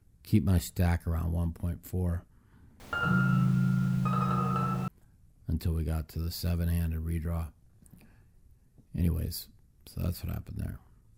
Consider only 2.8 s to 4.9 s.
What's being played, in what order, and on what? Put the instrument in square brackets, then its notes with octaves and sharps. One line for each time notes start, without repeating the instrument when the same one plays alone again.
[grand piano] F6
[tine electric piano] C3 D#3 F#3 [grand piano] E6
[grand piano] D#6
E6
D#6
E6
E6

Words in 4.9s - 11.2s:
until we got to the seven-handed redraw. Anyways, so that's what happened there.